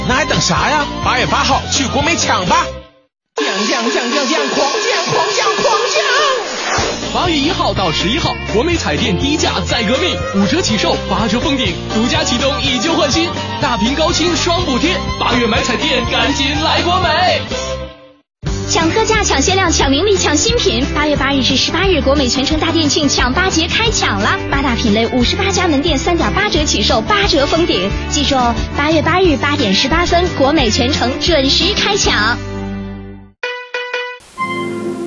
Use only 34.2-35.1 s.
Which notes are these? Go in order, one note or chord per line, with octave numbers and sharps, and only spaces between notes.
A2 E3 G3 C4 F4 C6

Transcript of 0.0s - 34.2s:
那还等啥呀？八月八号去国美抢吧！降降降降降，狂降狂降狂降！八月一号到十一号，国美彩电低价再革命，五折起售，八折封顶，独家启动以旧换新，大屏高清双补贴。八月买彩电，赶紧来国美！抢特价、抢限量、抢名利、抢新品！八月八日至十八日，国美全城大店庆抢八节开抢了，八大品类五十八家门店，三点八折起售，八折封顶。记住哦，八月八日八点十八分，国美全城准时开抢。